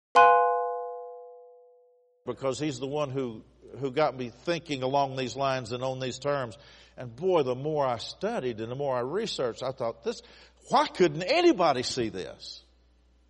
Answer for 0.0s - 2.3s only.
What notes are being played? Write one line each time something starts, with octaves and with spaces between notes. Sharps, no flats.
B4 F5 G#5 C6 F#6 D#7